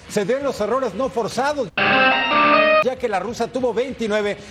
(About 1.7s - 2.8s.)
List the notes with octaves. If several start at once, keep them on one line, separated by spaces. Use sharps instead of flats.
G#2 G3
C4
A#5
A3 D4
D#5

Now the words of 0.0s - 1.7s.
se dio en los errores no forzados,